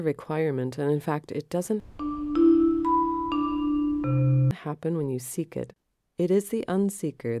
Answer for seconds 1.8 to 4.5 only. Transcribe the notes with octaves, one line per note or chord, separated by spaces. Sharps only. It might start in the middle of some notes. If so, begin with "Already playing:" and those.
D4
E4
B5
D4
C3